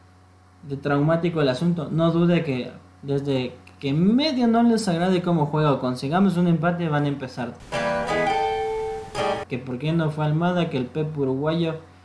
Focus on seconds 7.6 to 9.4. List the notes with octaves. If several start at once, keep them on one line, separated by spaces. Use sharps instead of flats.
E3 G3 A#3 B4
E3 G#3 B3 A4
A4 G5
A2 G3 D#4 G#4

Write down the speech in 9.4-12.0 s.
Que por qué no fue Almada, que el Pep uruguayo,